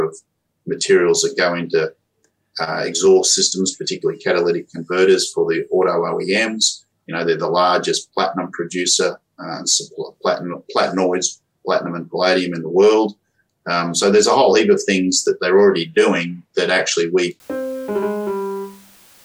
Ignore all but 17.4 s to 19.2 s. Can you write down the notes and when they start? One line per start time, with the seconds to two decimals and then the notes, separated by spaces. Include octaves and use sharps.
17.50 C4
17.88 G#3
17.95 G3
18.02 G#3
18.27 G3